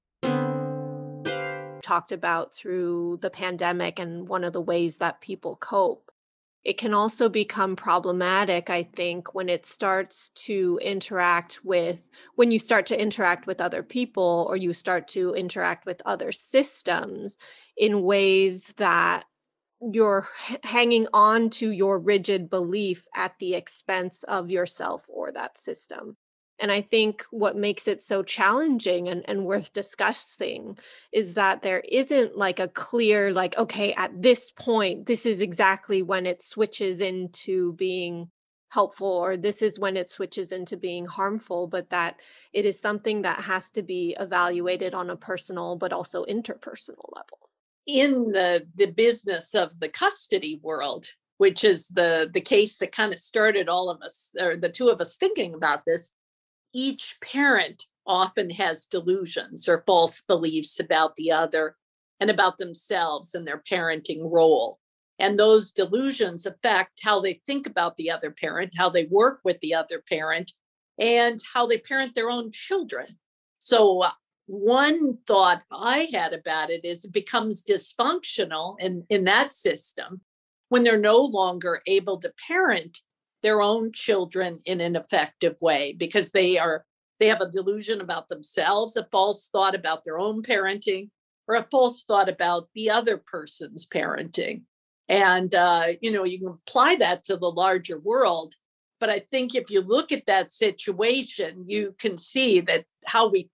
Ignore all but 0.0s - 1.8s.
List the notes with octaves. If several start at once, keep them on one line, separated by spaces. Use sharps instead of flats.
D3 B3 C4
G4 B4 C5 F5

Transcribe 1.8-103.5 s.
talked about through the pandemic and one of the ways that people cope. It can also become problematic, I think, when it starts to interact with, when you start to interact with other people or you start to interact with other systems in ways that you're hanging on to your rigid belief at the expense of yourself or that system. And I think what makes it so challenging and, and worth discussing is that there isn't like a clear, like, okay, at this point, this is exactly when it switches into being helpful, or this is when it switches into being harmful, but that it is something that has to be evaluated on a personal but also interpersonal level. in the the business of the custody world which is the the case that kind of started all of us or the two of us thinking about this each parent often has delusions or false beliefs about the other and about themselves and their parenting role. And those delusions affect how they think about the other parent how they work with the other parent and how they parent their own children. So uh, one thought I had about it is it becomes dysfunctional in, in that system when they're no longer able to parent their own children in an effective way because they are they have a delusion about themselves, a false thought about their own parenting, or a false thought about the other person's parenting. And uh, you know, you can apply that to the larger world. But I think if you look at that situation, you can see that how we